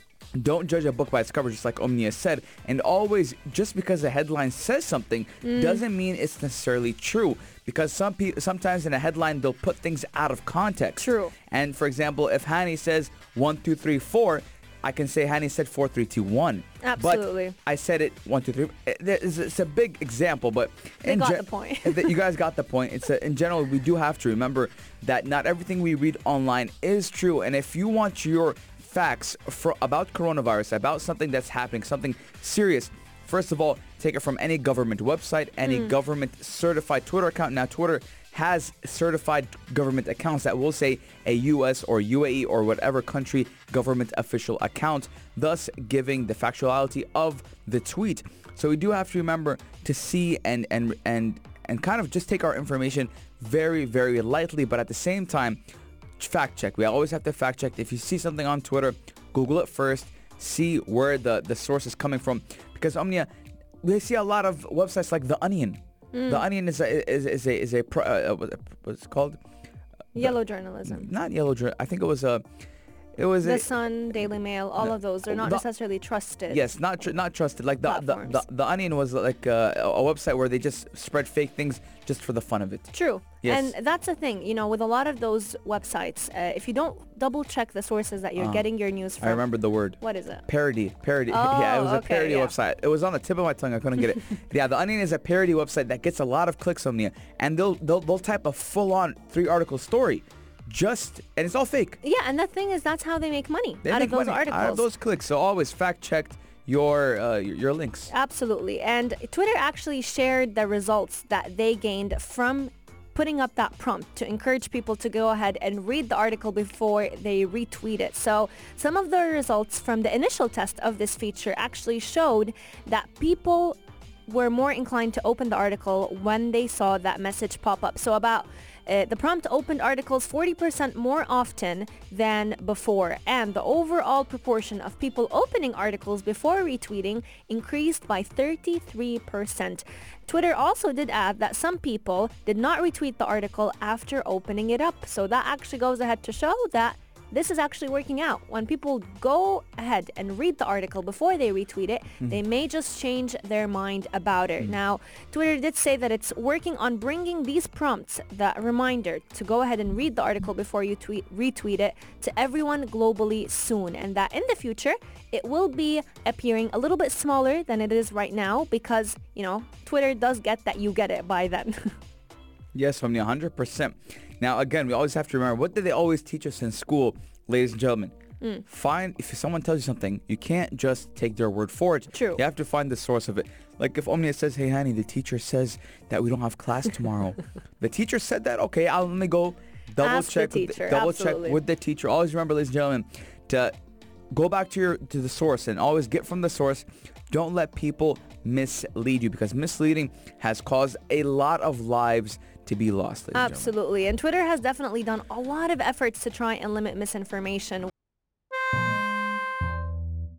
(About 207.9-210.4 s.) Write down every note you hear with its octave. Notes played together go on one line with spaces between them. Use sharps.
C5
A#2 F3
G#3
E2